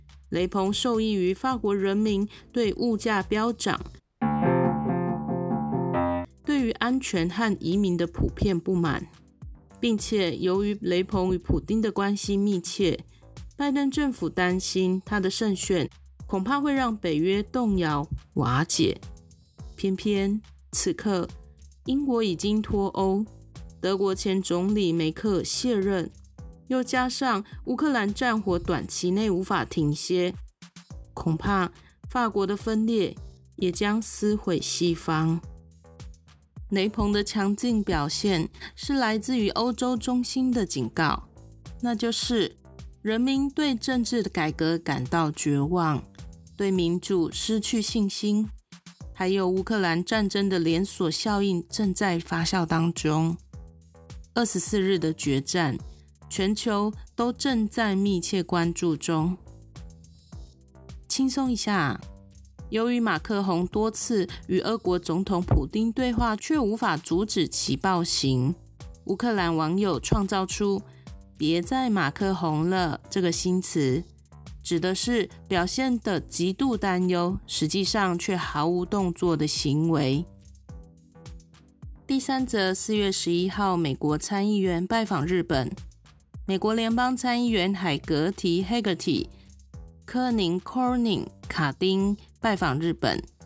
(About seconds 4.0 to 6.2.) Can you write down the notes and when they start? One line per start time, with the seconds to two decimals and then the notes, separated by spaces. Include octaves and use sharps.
4.22 D2
4.42 C3 F3
4.64 D2
4.85 C3 F3
5.07 D2
5.28 C3 F3
5.50 D2
5.72 C3 F3
5.94 F2